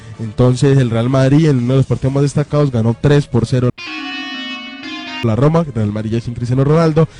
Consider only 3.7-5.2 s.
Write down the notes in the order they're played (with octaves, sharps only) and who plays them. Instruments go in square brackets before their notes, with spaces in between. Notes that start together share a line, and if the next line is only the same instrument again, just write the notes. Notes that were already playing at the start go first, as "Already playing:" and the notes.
[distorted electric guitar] F4
[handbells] D#4 [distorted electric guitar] F#4
[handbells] C#4
C4
C4
A#3
C4
C#4
[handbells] D#4 [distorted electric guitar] F4
[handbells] C4
[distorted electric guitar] D#4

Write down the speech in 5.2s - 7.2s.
la Roma, Real Madrid ya sin Cristiano Ronaldo.